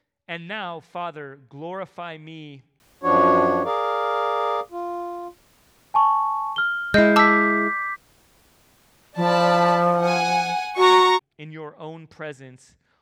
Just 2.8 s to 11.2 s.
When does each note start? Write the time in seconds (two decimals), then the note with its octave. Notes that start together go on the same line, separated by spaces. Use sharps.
3.03 F#2 F3 D4 F#4 C#5
3.65 G#4 A#4 D5 F5
4.71 F4
5.94 G#5 A5 C#6
6.56 F6 G7
6.94 G#3 E4 D#5 G6 C7
7.16 A5 D6 E6 B6
9.16 F3 D5 A5 B5
9.99 F#5 G#5
10.77 F#4 A#5 C#6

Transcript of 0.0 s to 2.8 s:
And now, Father, glorify me